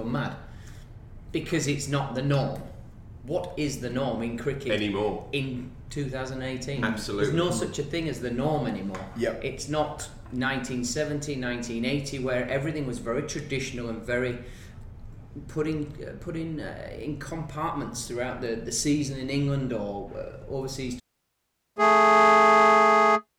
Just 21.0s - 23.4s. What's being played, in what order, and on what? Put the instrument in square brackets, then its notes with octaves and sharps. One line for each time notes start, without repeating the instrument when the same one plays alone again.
[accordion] A3 G#4